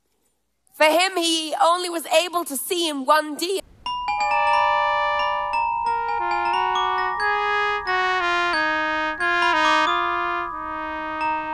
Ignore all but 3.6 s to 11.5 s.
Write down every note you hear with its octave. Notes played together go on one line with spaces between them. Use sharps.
B5
G#5
D5 G#5
A#5
A#5
B5
B5
A#5
A#4 A#5
G#5
F4
G#5
A#5
F#4 B5
D6
A#6
G#4 G#6
F#4 A#6
F4
D#4 G#6
F4 G#6
B5
D#4
D6
F4 D#6
D#4
A#5